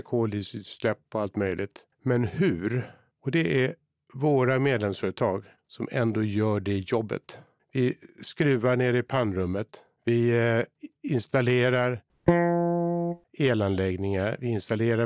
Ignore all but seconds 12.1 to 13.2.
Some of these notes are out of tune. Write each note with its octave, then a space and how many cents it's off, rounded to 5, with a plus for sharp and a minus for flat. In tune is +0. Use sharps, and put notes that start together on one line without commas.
F3 -30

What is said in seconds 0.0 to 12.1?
koldioxidutsläpp och allt möjligt. Men hur? Och det är våra medlemsföretag som ändå gör det jobbet. Vi skruvar ner i pannrummet. Vi eh, installerar